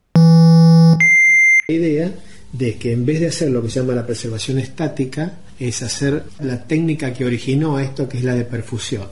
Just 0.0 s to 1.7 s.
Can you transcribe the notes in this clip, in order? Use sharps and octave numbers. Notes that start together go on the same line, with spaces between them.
E3
C7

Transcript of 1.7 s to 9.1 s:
idea de que en vez de hacer lo que se llama la preservación estática, es hacer la técnica que originó esto, que es la de perfusión.